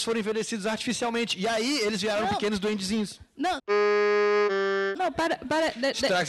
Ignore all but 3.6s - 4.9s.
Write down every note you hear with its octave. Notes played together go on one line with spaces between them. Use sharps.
G#3
G3